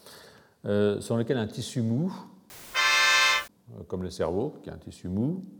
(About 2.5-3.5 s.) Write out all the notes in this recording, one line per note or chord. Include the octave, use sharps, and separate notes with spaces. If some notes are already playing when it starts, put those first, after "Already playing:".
A3 C4 F4 C5 D5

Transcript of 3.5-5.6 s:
comme le cerveau, qui est un tissu mou,